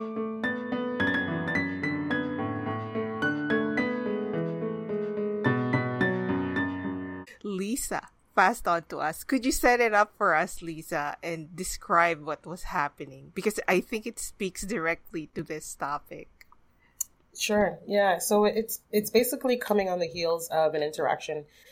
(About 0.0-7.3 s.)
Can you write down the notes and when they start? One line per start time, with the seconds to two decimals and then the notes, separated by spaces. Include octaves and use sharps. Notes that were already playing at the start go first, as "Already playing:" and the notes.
Already playing: A3 D6
0.16 A3
0.43 B3 A6
0.72 B3
1.00 F#2 G#6
1.07 A6
1.14 G#6
1.28 E3
1.48 A6
1.55 F#2 B6
1.83 D3 B6
2.10 B3 G#6
2.38 A2
2.66 A2
2.95 A3
3.22 D3 F#6
3.50 A3 G#6
3.77 B3 B6
4.06 G#3
4.33 E3
4.61 A3
4.89 G#3
5.17 G#3
5.44 B2 A6
5.73 B2 B6
6.01 F#3 A6
6.29 F#2
6.56 F#2 A6
6.84 F#2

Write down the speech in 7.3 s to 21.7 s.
Lisa passed on to us. Could you set it up for us, Lisa, and describe what was happening? Because I think it speaks directly to this topic. Sure. Yeah. So it's it's basically coming on the heels of an interaction